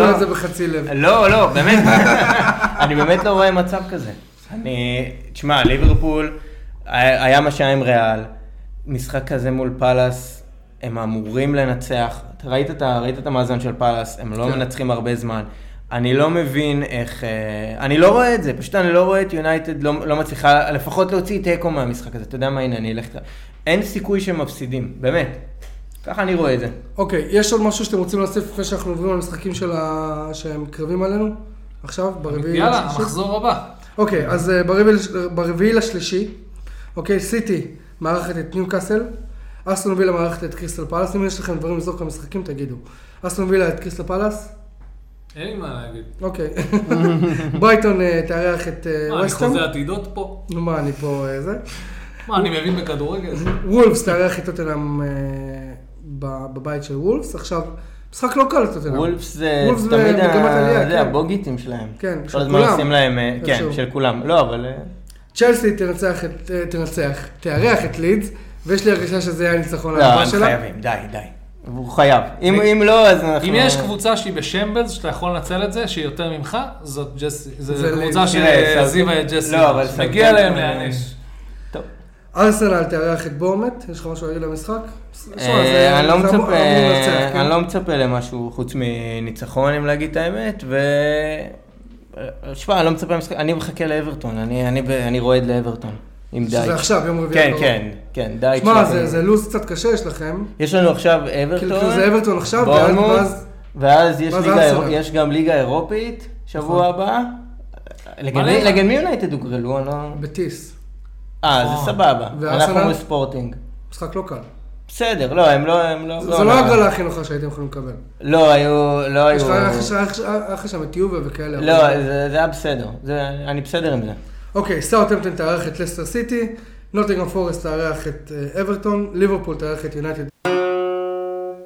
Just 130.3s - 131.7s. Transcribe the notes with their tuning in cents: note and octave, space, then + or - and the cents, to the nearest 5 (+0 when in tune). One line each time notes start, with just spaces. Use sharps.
F#3 -30